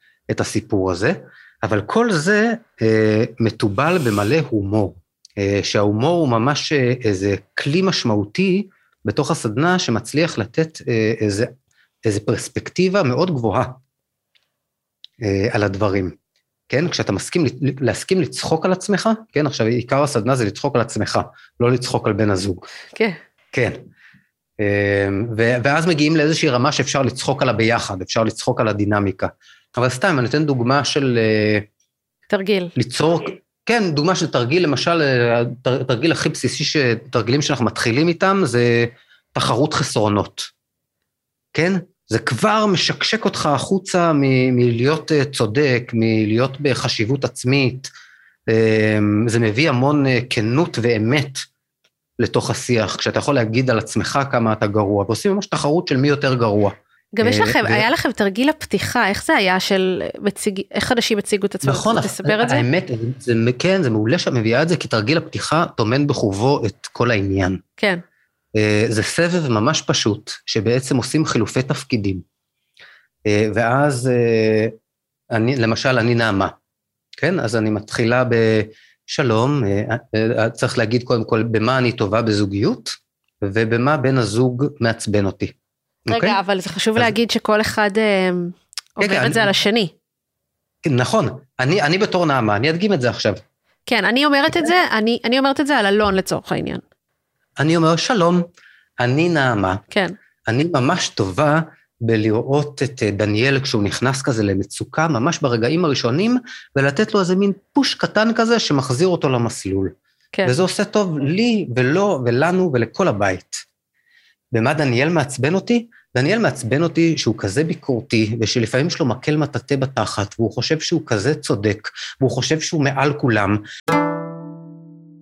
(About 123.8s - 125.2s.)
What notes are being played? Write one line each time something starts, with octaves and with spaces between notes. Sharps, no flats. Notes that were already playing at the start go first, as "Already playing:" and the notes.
E3 D4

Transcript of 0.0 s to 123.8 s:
את הסיפור הזה, אבל כל זה אה, מתובל במלא הומור, אה, שההומור הוא ממש איזה כלי משמעותי בתוך הסדנה שמצליח לתת אה, איזה, איזה פרספקטיבה מאוד גבוהה אה, על הדברים. כן, כשאתה מסכים, להסכים לצחוק על עצמך, כן, עכשיו עיקר הסדנה זה לצחוק על עצמך, לא לצחוק על בן הזוג. כן. כן. אה, ואז מגיעים לאיזושהי רמה שאפשר לצחוק עליה ביחד, אפשר לצחוק על הדינמיקה. אבל סתם, אני אתן דוגמה של... תרגיל. ליצור, כן, דוגמה של תרגיל, למשל, התרגיל הכי בסיסי, תרגילים שאנחנו מתחילים איתם, זה תחרות חסרונות. כן? זה כבר משקשק אותך החוצה מ- מלהיות אה, צודק, מלהיות בחשיבות עצמית, זה מביא המון כנות ואמת לתוך השיח, כשאתה יכול להגיד על עצמך כמה אתה גרוע, ועושים ממש תחרות של מי יותר גרוע. גם יש לכם, היה לכם תרגיל הפתיחה, איך זה היה של מציג, איך אנשים הציגו את עצמם? נכון, תספר את זה. האמת, זה, כן, זה מעולה שאת מביאה את זה, כי תרגיל הפתיחה טומן בחובו את כל העניין. כן. זה סבב ממש פשוט, שבעצם עושים חילופי תפקידים. ואז, אני, למשל, אני נעמה, כן? אז אני מתחילה בשלום, צריך להגיד קודם כל במה אני טובה בזוגיות, ובמה בן הזוג מעצבן אותי. רגע, okay? אוקיי? אבל זה חשוב אז... להגיד שכל אחד uh, עובר רגע, את זה. על השני. נכון, אני, אני בתור נעמה, אני אדגים את זה עכשיו. כן, אני אומרת את זה, אני, אני אומרת את זה על אלון לצורך העניין. אני אומר, שלום, אני נעמה. כן. אני ממש טובה בלראות את אה, דניאל כשהוא נכנס כזה למצוקה, ממש ברגעים הראשונים, ולתת לו איזה מין פוש קטן כזה שמחזיר אותו למסלול. כן. וזה עושה טוב לי ולו ולנו ולכל הבית. במה דניאל מעצבן אותי? דניאל מעצבן אותי שהוא כזה ביקורתי, ושלפעמים יש לו מקל מטאטא בתחת, והוא חושב שהוא כזה צודק, והוא חושב שהוא מעל כולם.